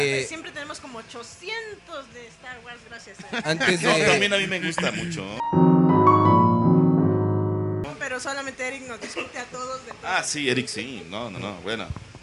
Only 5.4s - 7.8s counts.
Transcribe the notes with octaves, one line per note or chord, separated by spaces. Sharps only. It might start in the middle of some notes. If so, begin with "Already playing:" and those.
Already playing: A#5
F2 D#3 F#3
G#2 F#3 B5
C#6
A#2 F3 B5
F2 D#3 F#3
G#2 F#3